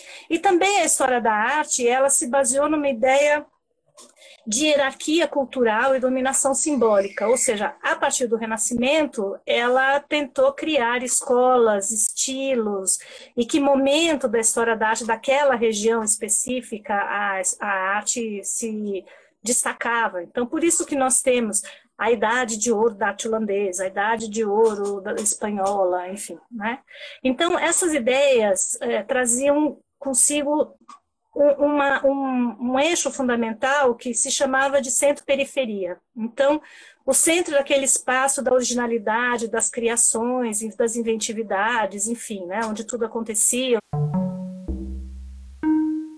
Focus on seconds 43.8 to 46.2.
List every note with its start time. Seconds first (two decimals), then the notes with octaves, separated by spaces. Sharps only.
43.93 D3
44.14 F#3
44.68 C2
45.63 D#4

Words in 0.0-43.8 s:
E também a história da arte, ela se baseou numa ideia de hierarquia cultural e dominação simbólica, ou seja, a partir do Renascimento, ela tentou criar escolas, estilos, e que momento da história da arte daquela região específica a, a arte se destacava. Então, por isso que nós temos a idade de ouro da holandesa, a idade de ouro da espanhola, enfim. Né? Então, essas ideias é, traziam consigo uma, um, um, eixo fundamental que se chamava de centro-periferia. Então, o centro daquele espaço da originalidade, das criações, das inventividades, enfim, né, onde tudo acontecia,